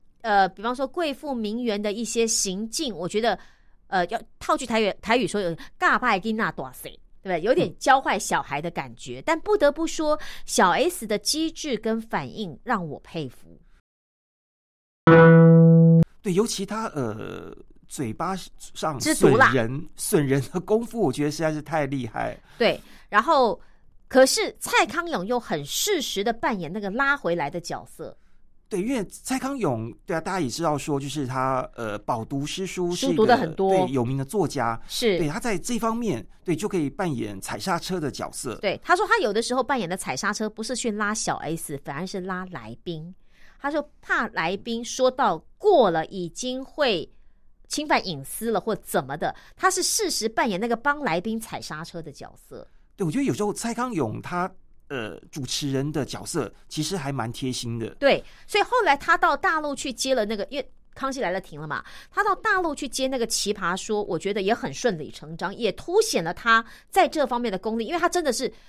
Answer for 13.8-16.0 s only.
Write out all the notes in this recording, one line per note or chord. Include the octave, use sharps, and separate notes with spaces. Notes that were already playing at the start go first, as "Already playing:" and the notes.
E3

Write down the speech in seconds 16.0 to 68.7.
对，尤其他呃嘴巴上知足啦损人损人的功夫，我觉得实在是太厉害。对，然后可是蔡康永又很适时的扮演那个拉回来的角色，对，因为蔡康永，对啊，大家也知道说，就是他呃饱读诗书，书是读的很多对有名的作家，是对他在这方面对就可以扮演踩刹车的角色。对，他说他有的时候扮演的踩刹车不是去拉小 S，反而是拉来宾。他说怕来宾说到过了，已经会侵犯隐私了或怎么的，他是适时扮演那个帮来宾踩刹车的角色。对，我觉得有时候蔡康永他呃主持人的角色其实还蛮贴心的。对，所以后来他到大陆去接了那个，因为康熙来了停了嘛，他到大陆去接那个奇葩说，我觉得也很顺理成章，也凸显了他在这方面的功力，因为他真的是